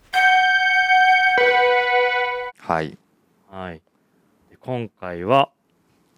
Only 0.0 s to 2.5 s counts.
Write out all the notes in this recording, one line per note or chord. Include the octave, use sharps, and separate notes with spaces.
F#5 G6
B4